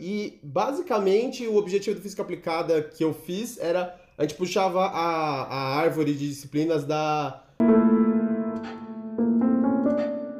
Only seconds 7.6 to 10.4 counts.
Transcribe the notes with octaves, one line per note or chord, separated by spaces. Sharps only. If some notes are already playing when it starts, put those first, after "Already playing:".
Already playing: A#3 E4 F4
A3
A#3
C4
C#4
D4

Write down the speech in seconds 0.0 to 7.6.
E basicamente o objetivo do física aplicada que eu fiz era a gente puxava a, a árvore de disciplinas da,